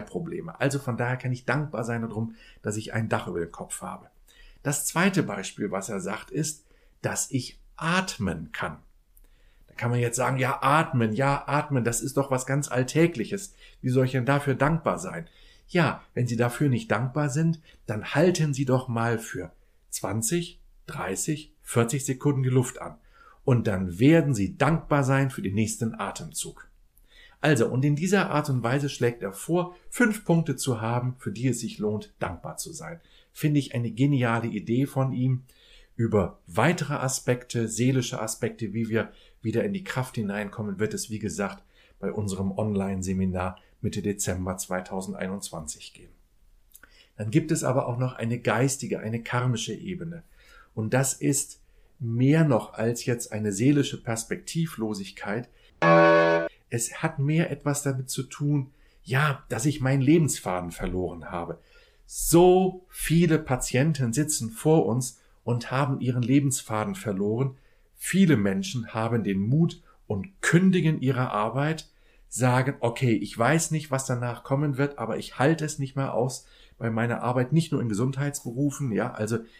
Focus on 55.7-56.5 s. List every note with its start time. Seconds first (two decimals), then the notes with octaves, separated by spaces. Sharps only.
55.82 E2